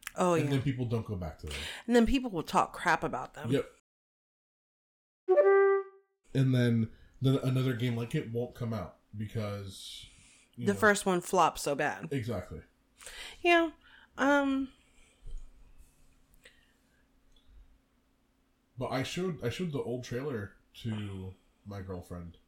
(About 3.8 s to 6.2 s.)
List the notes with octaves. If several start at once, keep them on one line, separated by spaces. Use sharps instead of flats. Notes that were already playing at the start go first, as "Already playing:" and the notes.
F#4
D5
G4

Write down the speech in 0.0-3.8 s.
Oh and yeah. And then people don't go back to them. And then people will talk crap about them. Yep,